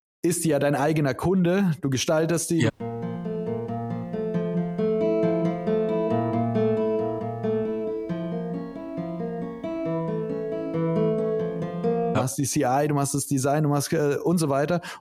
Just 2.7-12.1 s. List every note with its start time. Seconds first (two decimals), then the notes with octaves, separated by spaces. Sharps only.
2.80 A#2
3.02 F3
3.25 A3
3.46 A#2
3.68 A#2
3.90 F3
4.13 A3
4.34 F3
4.57 F3
4.78 A3
5.01 E4
5.23 F3
5.45 F3
5.67 A3
5.89 E4
6.10 A#2
6.33 A#2
6.55 A3
6.77 E4
6.99 A#2
7.21 A#2
7.43 A3
7.65 E4
7.87 E4
8.09 F3
8.31 A#3
8.54 C#4
8.75 E4
8.97 F3
9.19 A#3
9.41 C#4
9.64 E4
9.85 E3
10.08 A3
10.29 C#4
10.52 E4
10.74 E3
10.96 A3
11.18 C#4
11.39 F3
11.62 F3
11.84 A#3